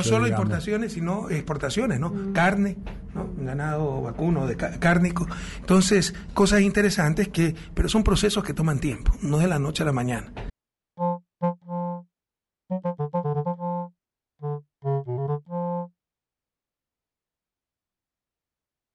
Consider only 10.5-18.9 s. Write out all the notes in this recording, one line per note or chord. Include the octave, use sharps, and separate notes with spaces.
F3
F3
F3
F#3
F3
D3
F3
D3
D3
F3
F3
D3
C#3
B2
C#3
D3
F3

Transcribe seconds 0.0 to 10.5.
no solo digamos. importaciones, sino exportaciones, ¿no? Carne, ¿no? Ganado vacuno, de cárnico. Entonces, cosas interesantes que, pero son procesos que toman tiempo, no de la noche a la mañana.